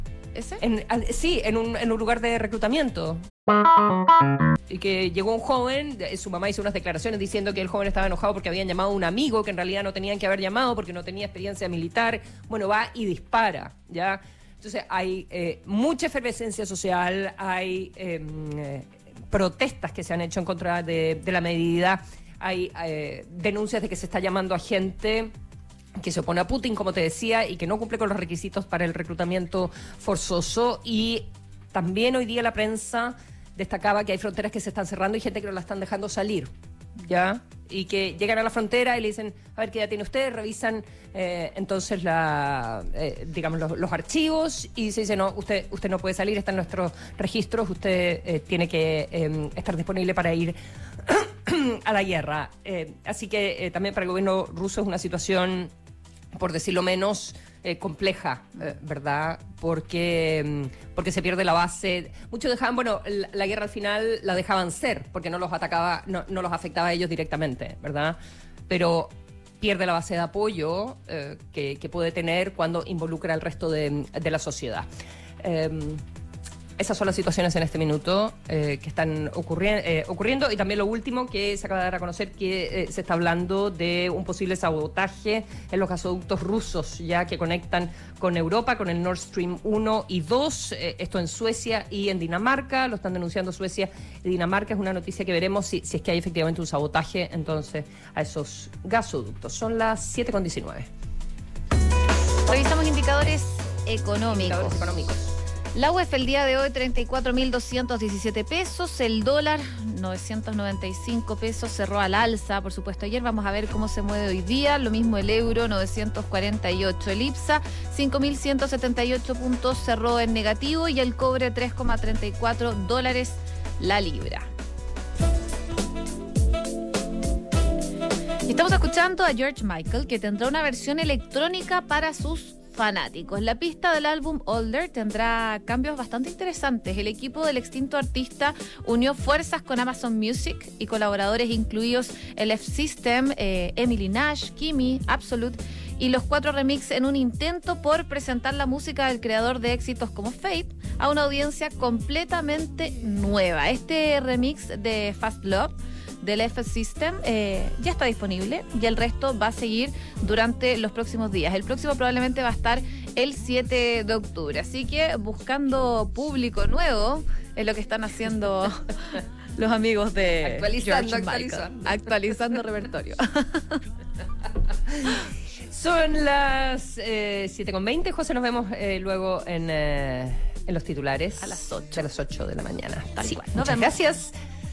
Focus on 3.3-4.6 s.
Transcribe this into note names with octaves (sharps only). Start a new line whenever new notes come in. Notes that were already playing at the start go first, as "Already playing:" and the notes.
G#3
E4
G#3
F#3
E4
C#3
D#2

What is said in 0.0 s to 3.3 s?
¿Ese? sí, en un, en un lugar de reclutamiento.